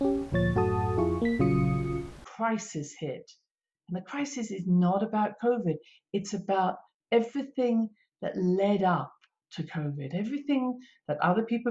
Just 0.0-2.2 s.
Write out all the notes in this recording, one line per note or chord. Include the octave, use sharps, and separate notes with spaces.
C#4 G4
D2 A#2 F3 C#5 A6
F#2 A2 F#4 A4 A5 D#6
F2 E4 F4 G#4 C#6
A#3 B6
A#1 C#3 F#3 F4 D#6 C#7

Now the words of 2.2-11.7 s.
crisis hit. And the crisis is not about COVID, it's about everything that led up to COVID. Everything that other people